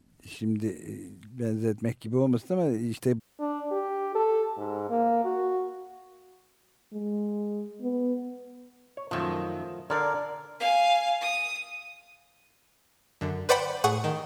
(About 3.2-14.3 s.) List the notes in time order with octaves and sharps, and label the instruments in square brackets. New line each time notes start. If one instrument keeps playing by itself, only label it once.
[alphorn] D4
G4
A4
G#2
A#3
F#4
G#3
B3
[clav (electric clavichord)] C#5
[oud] F#2 D#3 [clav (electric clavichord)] F3 A3
[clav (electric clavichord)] D3 A4 [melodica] A#4 [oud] C#5 D5 F5
[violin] F5 G#5
D#6
[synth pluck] F#2 D3
B4 C5 D5 F#5 G5 B5
A2 G#4 F#5 C#6 D#7
D#3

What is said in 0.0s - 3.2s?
şimdi e, benzetmek gibi olmasın ama işte